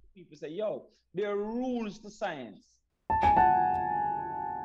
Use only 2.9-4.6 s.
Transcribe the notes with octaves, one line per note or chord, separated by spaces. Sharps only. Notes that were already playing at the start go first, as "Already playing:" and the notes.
A5
G#5
F#5 A5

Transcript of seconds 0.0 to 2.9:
people say, yo, there are rules to science.